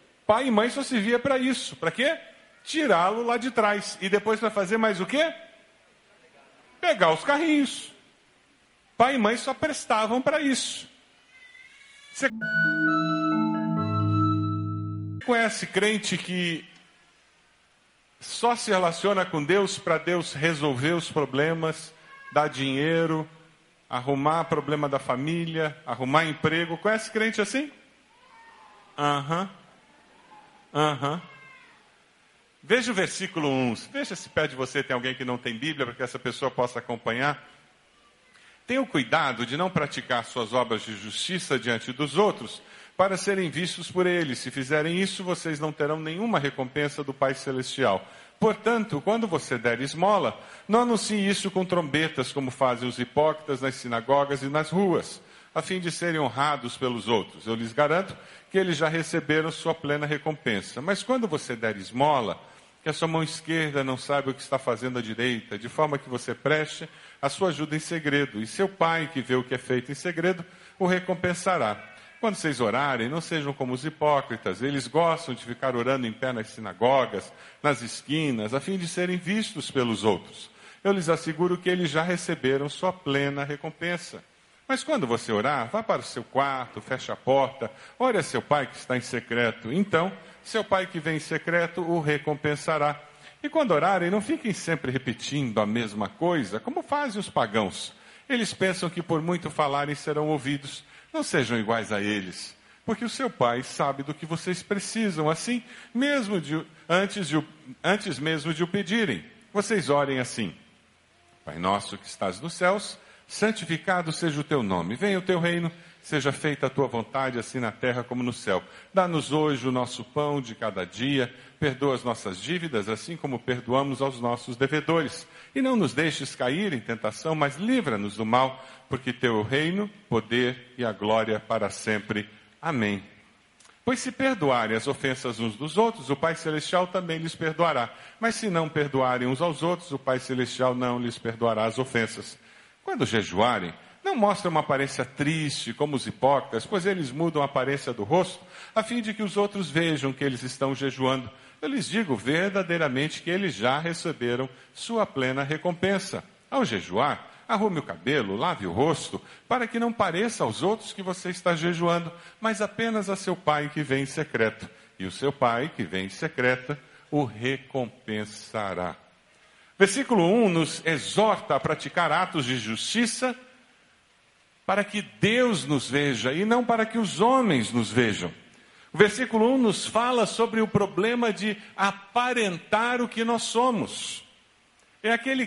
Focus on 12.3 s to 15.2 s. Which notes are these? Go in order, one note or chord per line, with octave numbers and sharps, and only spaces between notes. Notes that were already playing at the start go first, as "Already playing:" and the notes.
Already playing: A3
E3 F#6
D#4
E3 E6
D#4
A3
E3
G#2 E6
D#4
E6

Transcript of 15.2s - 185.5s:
conhece crente que só se relaciona com Deus para Deus resolver os problemas, dar dinheiro, arrumar problema da família, arrumar emprego? Conhece crente assim? Aham. Uhum. Aham. Uhum. Veja o versículo 1. Veja se perto de você tem alguém que não tem Bíblia, para que essa pessoa possa acompanhar. Tenha o cuidado de não praticar suas obras de justiça diante dos outros, para serem vistos por eles. Se fizerem isso, vocês não terão nenhuma recompensa do Pai Celestial. Portanto, quando você der esmola, não anuncie isso com trombetas, como fazem os hipócritas nas sinagogas e nas ruas a fim de serem honrados pelos outros. Eu lhes garanto que eles já receberam sua plena recompensa. Mas quando você der esmola, que a sua mão esquerda não saiba o que está fazendo a direita, de forma que você preste a sua ajuda em segredo, e seu pai, que vê o que é feito em segredo, o recompensará. Quando vocês orarem, não sejam como os hipócritas, eles gostam de ficar orando em pé nas sinagogas, nas esquinas, a fim de serem vistos pelos outros. Eu lhes asseguro que eles já receberam sua plena recompensa. Mas quando você orar, vá para o seu quarto, feche a porta, ore a seu pai que está em secreto. Então, seu pai que vem em secreto o recompensará. E quando orarem, não fiquem sempre repetindo a mesma coisa, como fazem os pagãos. Eles pensam que por muito falarem serão ouvidos. Não sejam iguais a eles, porque o seu pai sabe do que vocês precisam, assim, mesmo de, antes, de, antes mesmo de o pedirem. Vocês orem assim: Pai nosso que estás nos céus, santificado seja o teu nome, venha o teu reino, seja feita a tua vontade, assim na terra como no céu. Dá-nos hoje o nosso pão de cada dia, perdoa as nossas dívidas, assim como perdoamos aos nossos devedores. E não nos deixes cair em tentação, mas livra-nos do mal, porque teu reino, poder e a glória para sempre. Amém. Pois se perdoarem as ofensas uns dos outros, o Pai Celestial também lhes perdoará. Mas se não perdoarem uns aos outros, o Pai Celestial não lhes perdoará as ofensas. Quando jejuarem, não mostrem uma aparência triste como os hipócritas, pois eles mudam a aparência do rosto, a fim de que os outros vejam que eles estão jejuando. Eu lhes digo verdadeiramente que eles já receberam sua plena recompensa. Ao jejuar, arrume o cabelo, lave o rosto, para que não pareça aos outros que você está jejuando, mas apenas a seu pai que vem em secreto. E o seu pai que vem em secreta o recompensará. Versículo 1 nos exorta a praticar atos de justiça para que Deus nos veja e não para que os homens nos vejam. O versículo 1 nos fala sobre o problema de aparentar o que nós somos. É aquele